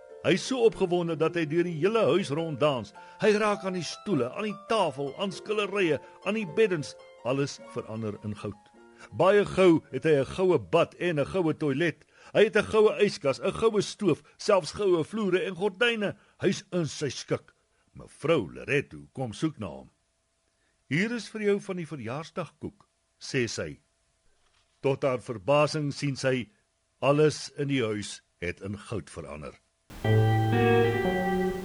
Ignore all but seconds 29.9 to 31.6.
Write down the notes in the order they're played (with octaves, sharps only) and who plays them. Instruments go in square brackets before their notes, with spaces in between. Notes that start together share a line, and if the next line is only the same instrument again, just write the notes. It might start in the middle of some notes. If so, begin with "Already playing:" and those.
[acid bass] A2 [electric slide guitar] G4
[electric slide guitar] A#3 F#4
G4
[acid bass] F#3